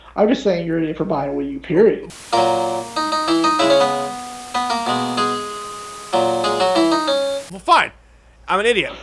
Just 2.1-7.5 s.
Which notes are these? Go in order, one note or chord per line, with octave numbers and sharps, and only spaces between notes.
A#2 F#3 A#3 A#4
D#4
D#4
E3 E4
D#4 D#5
C#3 G#3 E4 E5
C#4 C#5
B3 B4
B3 B4
A#3 A#4
B2 G#3
G#3 G#4
A#2 F#3
G#3 G#4
F#3 F#4
E3 E4
D#4
C#4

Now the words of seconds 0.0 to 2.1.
I'm just saying you're an idiot for buying a Wii U, period.